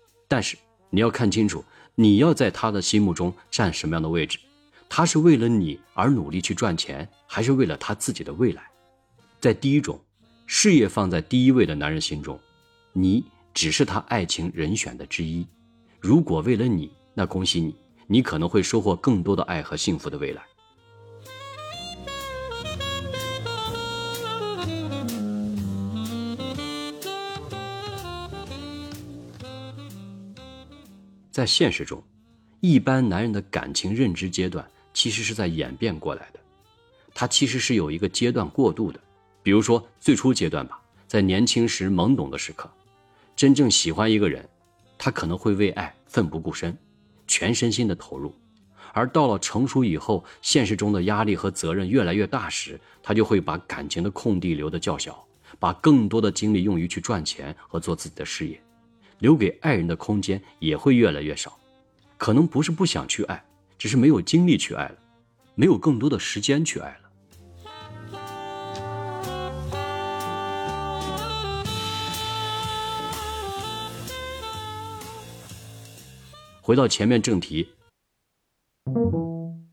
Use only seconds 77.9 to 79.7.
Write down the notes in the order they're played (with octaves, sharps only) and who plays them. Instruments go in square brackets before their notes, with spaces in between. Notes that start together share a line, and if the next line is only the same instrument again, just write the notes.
[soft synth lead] C3
A#3
F#2
E3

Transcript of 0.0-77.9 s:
但是你要看清楚，你要在他的心目中占什么样的位置。他是为了你而努力去赚钱，还是为了他自己的未来？在第一种，事业放在第一位的男人心中。你只是他爱情人选的之一，如果为了你，那恭喜你，你可能会收获更多的爱和幸福的未来。在现实中，一般男人的感情认知阶段其实是在演变过来的，他其实是有一个阶段过渡的，比如说最初阶段吧，在年轻时懵懂的时刻。真正喜欢一个人，他可能会为爱奋不顾身，全身心的投入；而到了成熟以后，现实中的压力和责任越来越大时，他就会把感情的空地留得较小，把更多的精力用于去赚钱和做自己的事业，留给爱人的空间也会越来越少。可能不是不想去爱，只是没有精力去爱了，没有更多的时间去爱了。回到前面正题，